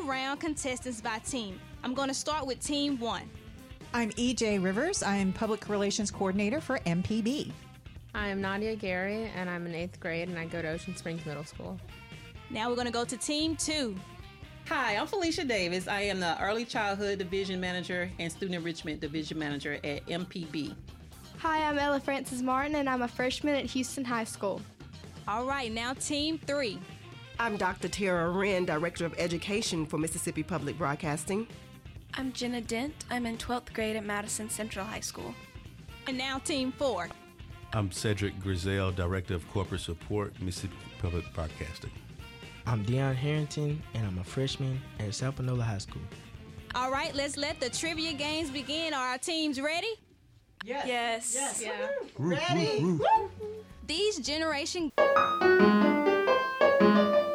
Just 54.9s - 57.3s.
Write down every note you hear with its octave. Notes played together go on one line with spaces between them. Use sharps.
C#5
D#6
F#4
G#3
D4
G4
C5
C#5
G#3
D5
D5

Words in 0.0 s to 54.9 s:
round contestants by team. I'm going to start with team one. I'm EJ Rivers. I am Public Relations Coordinator for MPB. I am Nadia Gary, and I'm in eighth grade, and I go to Ocean Springs Middle School. Now we're going to go to team two. Hi, I'm Felicia Davis. I am the Early Childhood Division Manager and Student Enrichment Division Manager at MPB. Hi, I'm Ella Frances Martin, and I'm a freshman at Houston High School. All right, now team three. I'm Dr. Tara Wren, Director of Education for Mississippi Public Broadcasting. I'm Jenna Dent. I'm in 12th grade at Madison Central High School. And now team four. I'm Cedric Grizel, Director of Corporate Support, Mississippi Public Broadcasting. I'm Dion Harrington, and I'm a freshman at South Panola High School. All right, let's let the trivia games begin. Are our teams ready? Yes. Yes. yes. Yeah. Ready? These Generation